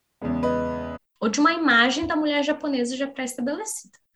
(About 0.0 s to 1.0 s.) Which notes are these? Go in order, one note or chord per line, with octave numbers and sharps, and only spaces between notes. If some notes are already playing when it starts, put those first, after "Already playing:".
E2 C#3 G#3 B3
B4 D#5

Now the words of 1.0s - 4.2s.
ou de uma imagem da mulher japonesa já pré-estabelecida.